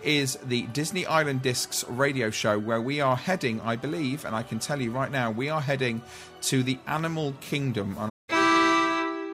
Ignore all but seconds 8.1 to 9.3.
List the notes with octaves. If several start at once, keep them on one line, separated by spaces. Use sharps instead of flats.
E4 G4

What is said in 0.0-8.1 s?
is the Disney Island Discs radio show where we are heading, I believe, and I can tell you right now, we are heading to the Animal Kingdom on